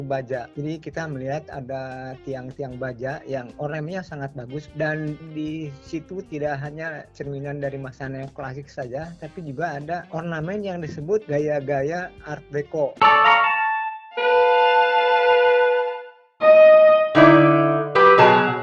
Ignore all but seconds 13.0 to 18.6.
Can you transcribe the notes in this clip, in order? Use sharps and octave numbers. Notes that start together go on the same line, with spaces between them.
A4 C#5 D5 A5
F5 A#5 B5 C#6
A5
B4 F5 A5
D#5
D3 D#4 E4 D5
F#3 G4 B4
B2 F#3 G#4 A5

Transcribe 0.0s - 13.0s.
baja. Jadi kita melihat ada tiang tiang-tiang baja yang ornamennya sangat bagus. Dan di situ tidak hanya cerminan dari masa neoklasik saja tapi juga ada ornamen yang disebut gaya-gaya art deco